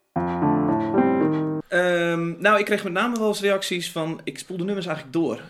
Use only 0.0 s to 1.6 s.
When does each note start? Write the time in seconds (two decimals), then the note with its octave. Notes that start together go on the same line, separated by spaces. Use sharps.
0.16 F2
0.42 D3 A3
0.68 A2
0.94 G3 C4
1.21 D#3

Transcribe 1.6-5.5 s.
Ehm, nou, ik kreeg met name wel eens reacties van... Ik spoel de nummers eigenlijk door.